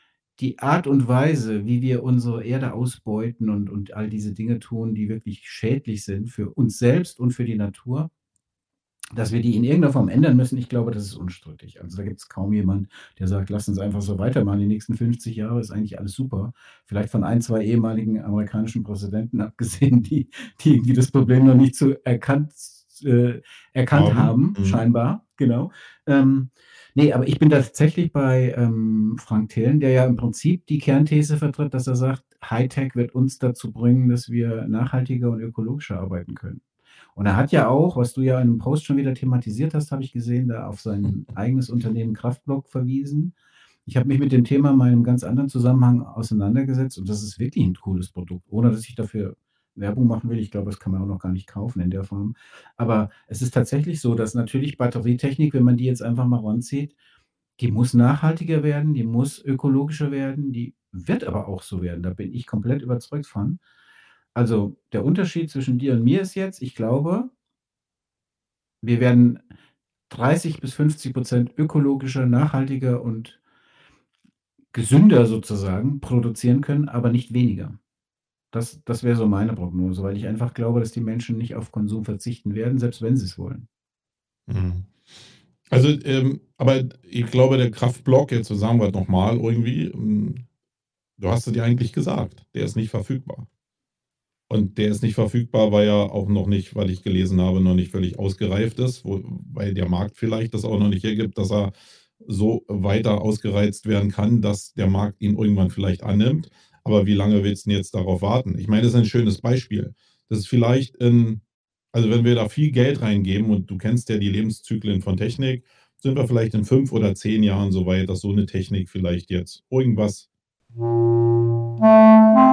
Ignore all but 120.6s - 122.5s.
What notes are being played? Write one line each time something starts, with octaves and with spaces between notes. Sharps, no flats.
A#2
A3
C4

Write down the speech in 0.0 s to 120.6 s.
die Art und Weise, wie wir unsere Erde ausbeuten und und all diese Dinge tun, die wirklich schädlich sind für uns selbst und für die Natur, dass wir die in irgendeiner Form ändern müssen, ich glaube, das ist unstrittig. Also, da gibt's kaum jemand, der sagt: „Lass uns einfach so weitermachen. Die nächsten 50 Jahre ist eigentlich alles super.“ Vielleicht von 1, 2 ehemaligen amerikanischen Präsidenten abgesehen, die die irgendwie das Problem noch nicht so erkannt äh, erkannt Haben. haben, Mhm. scheinbar, genau. Ähm, ne, aber ich bin tatsächlich bei, ähm, Frank Thelen, der ja im Prinzip die Kernthese vertritt, dass er sagt: „Hightech wird uns dazu bringen, dass wir nachhaltiger und ökologischer arbeiten können.“ Und er hat ja auch, was du ja in 'nem Post schon wieder thematisiert hast, habe ich gesehen, da auf sein eigenes Unternehmen Kraftblock verwiesen. Ich habe mich mit dem Thema mal in 'nem ganz anderen Zusammenhang auseinandergesetzt und das ist wirklich 'n cooles Produkt, ohne dass ich dafür Werbung machen will. Ich glaube, das kann man auch noch gar nicht kaufen in der Form. Aber es ist tatsächlich so, dass natürlich Batterietechnik, wenn man die jetzt einfach mal ranzieht, die muss nachhaltiger werden, die muss ökologischer werden, die wird aber auch so werden. Da bin ich komplett überzeugt von. Also der Unterschied zwischen dir und mir ist jetzt, ich glaube, wir werden 30 bis 50 Prozent ökologischer, nachhaltiger und gesünder sozusagen produzieren können, aber nicht weniger. Das, das wäre so meine Prognose, weil ich einfach glaube, dass die Menschen nicht auf Konsum verzichten werden, selbst wenn sie es wollen. Mhm. Also, ähm, aber ich glaube, der Kraftblock, jetzt es nochmal irgendwie, ähm, du hast es dir eigentlich gesagt, der ist nicht verfügbar. Und der ist nicht verfügbar, weil er auch noch nicht, weil ich gelesen habe, noch nicht völlig ausgereift ist, wo, weil der Markt vielleicht das auch noch nicht ergibt, dass er so weiter ausgereizt werden kann, dass der Markt ihn irgendwann vielleicht annimmt. Aber wie lange willst du denn jetzt darauf warten? Ich meine, das ist ein schönes Beispiel. Das ist vielleicht in, also wenn wir da viel Geld reingeben und du kennst ja die Lebenszyklen von Technik, sind wir vielleicht in fünf oder zehn Jahren so weit, dass so eine Technik vielleicht jetzt irgendwas